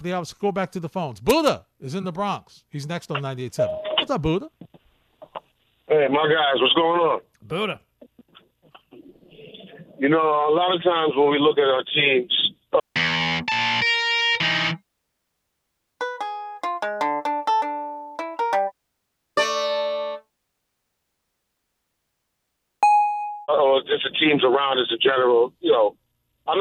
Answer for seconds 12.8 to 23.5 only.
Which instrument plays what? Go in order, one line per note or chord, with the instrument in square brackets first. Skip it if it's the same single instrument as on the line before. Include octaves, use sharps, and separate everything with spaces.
[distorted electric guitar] E2
A#2 A5
A#4
E3 D#4
[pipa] B4
G#4
F4
G#3
D3
D4
A4
D4
E4
A#4
G3
[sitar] A3 D5
[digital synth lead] G#5